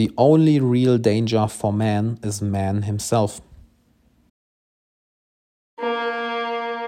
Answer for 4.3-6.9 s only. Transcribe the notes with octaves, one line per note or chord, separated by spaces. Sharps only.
A#3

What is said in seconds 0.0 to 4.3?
the only real danger for man is man himself.